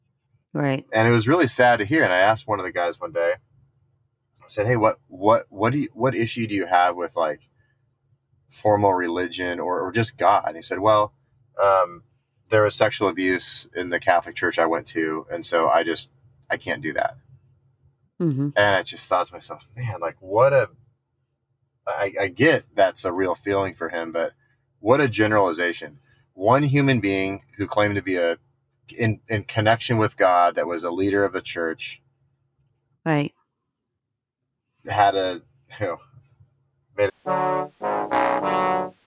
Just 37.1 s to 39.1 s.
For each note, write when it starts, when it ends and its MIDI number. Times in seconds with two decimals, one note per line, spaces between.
37.26 37.61 50
37.26 37.61 54
37.82 38.03 32
37.82 38.03 37
37.82 38.03 44
38.11 38.37 35
38.11 38.37 42
38.11 38.37 61
38.11 38.37 63
38.11 38.37 68
38.42 38.84 43
38.42 38.84 46
38.42 38.84 50
38.42 38.84 54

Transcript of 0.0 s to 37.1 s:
right And it was really sad to hear. And I asked one of the guys one day, I said, Hey, what what what do you what issue do you have with like formal religion or, or just God? And he said, Well, um, there was sexual abuse in the Catholic church I went to, and so I just I can't do that. Mm-hmm. And I just thought to myself, man, like what a I, I get that's a real feeling for him, but what a generalization. One human being who claimed to be a in, in connection with God that was a leader of the church right had a you know made